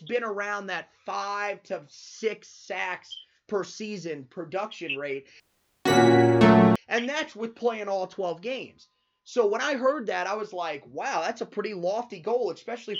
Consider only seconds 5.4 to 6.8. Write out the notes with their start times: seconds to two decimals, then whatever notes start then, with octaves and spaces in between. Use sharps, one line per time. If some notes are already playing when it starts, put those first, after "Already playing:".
5.85 A#2 A#3 C#4 F#4 B6
6.41 F#3 A3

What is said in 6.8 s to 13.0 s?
And that's with playing all 12 games. So when I heard that, I was like, wow, that's a pretty lofty goal, especially